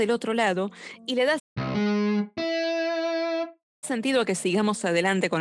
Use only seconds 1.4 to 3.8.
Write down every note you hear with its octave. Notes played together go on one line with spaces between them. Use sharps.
C2
G#3
E4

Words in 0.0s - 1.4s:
del otro lado, y le das